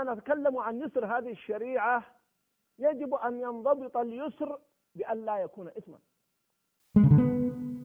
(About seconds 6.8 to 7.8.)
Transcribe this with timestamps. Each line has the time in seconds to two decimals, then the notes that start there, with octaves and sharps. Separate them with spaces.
6.96 G#3
7.03 C#3
7.11 D3
7.18 B3